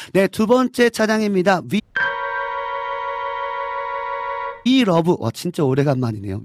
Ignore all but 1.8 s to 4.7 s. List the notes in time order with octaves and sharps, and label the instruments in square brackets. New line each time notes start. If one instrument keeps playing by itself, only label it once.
[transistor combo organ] A#4 B4 C#5 [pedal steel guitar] G6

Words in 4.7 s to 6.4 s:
Love. 와, 진짜 오래간만이네요.